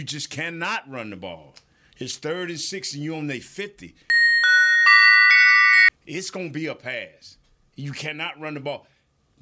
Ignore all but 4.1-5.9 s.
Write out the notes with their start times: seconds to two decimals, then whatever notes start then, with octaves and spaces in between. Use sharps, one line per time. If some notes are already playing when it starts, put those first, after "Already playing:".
Already playing: A#6
4.44 F#6
4.86 D6 B6
5.30 F#6 C#7
5.73 A#6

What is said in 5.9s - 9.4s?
It's going to be a pass. You cannot run the ball.